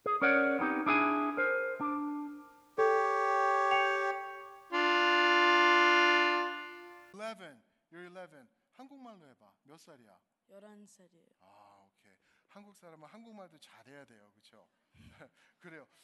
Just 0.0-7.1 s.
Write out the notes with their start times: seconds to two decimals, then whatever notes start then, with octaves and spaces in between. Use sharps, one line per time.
0.06 G#4
0.22 C#4 A#4 C#5 D5 F#5
0.59 B3 C4 D#4 G4
0.86 D4 E4 G#4 G#5
1.37 A#4 C5
1.81 D4
2.78 G4 A4 C#5
3.71 G5 C#7 F7
4.73 D4 F4